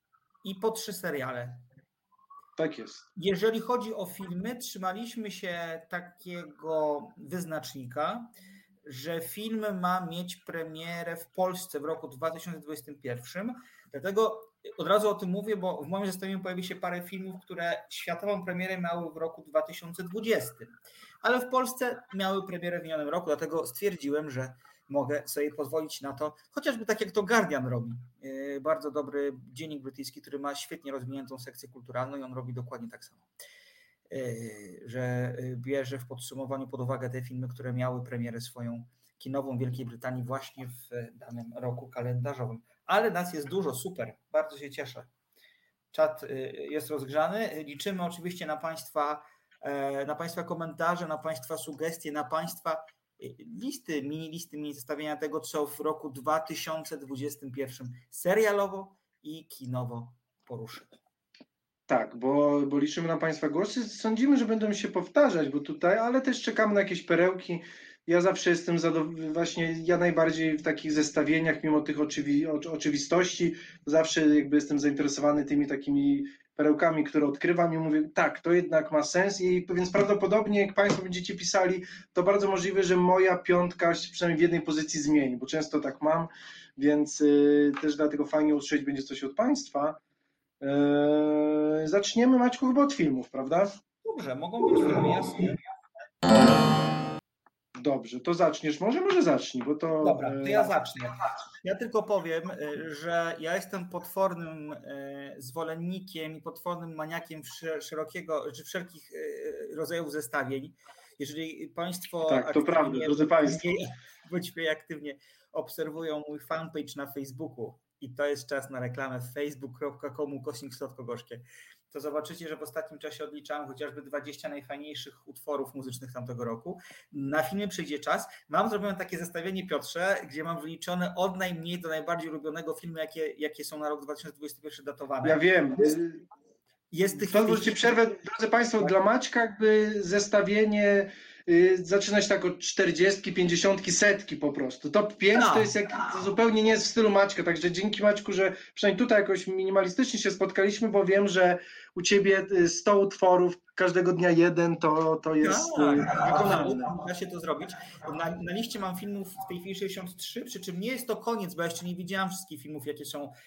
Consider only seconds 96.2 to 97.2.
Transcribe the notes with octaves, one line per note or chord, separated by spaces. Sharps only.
F2
A2
C3
A#2
D#3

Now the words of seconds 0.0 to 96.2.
i po trzy seriale. Tak jest. Jeżeli chodzi o filmy, trzymaliśmy się takiego wyznacznika, że film ma mieć premierę w Polsce w roku 2021. Dlatego od razu o tym mówię, bo w moim zestawieniu pojawi się parę filmów, które światową premierę miały w roku 2020, ale w Polsce miały premierę w minionym roku, dlatego stwierdziłem, że mogę sobie pozwolić na to, chociażby tak jak to Guardian robi. Yy, bardzo dobry dziennik brytyjski, który ma świetnie rozwiniętą sekcję kulturalną i on robi dokładnie tak samo. Y, że y, bierze w podsumowaniu pod uwagę te filmy, które miały premierę swoją kinową w Wielkiej Brytanii właśnie w danym roku kalendarzowym. Ale nas jest dużo, super, bardzo się cieszę. Czat y, jest rozgrzany. Liczymy oczywiście na Państwa, e, na Państwa komentarze, na Państwa sugestie, na Państwa listy, mini listy, mini zestawienia tego, co w roku 2021 serialowo i kinowo poruszymy. Tak, bo, bo liczymy na Państwa głosy. Sądzimy, że będą się powtarzać, bo tutaj, ale też czekamy na jakieś perełki. Ja zawsze jestem zadowolony, właśnie ja najbardziej w takich zestawieniach, mimo tych oczywi, oczywistości, zawsze jakby jestem zainteresowany tymi takimi perełkami, które odkrywam i mówię, tak, to jednak ma sens i więc prawdopodobnie jak Państwo będziecie pisali, to bardzo możliwe, że moja piątka przynajmniej w jednej pozycji zmieni, bo często tak mam, więc y, też dlatego fajnie usłyszeć będzie coś od Państwa. Eee, zaczniemy, Maćku, chyba od filmów, prawda? Dobrze, mogą być filmy, jasne.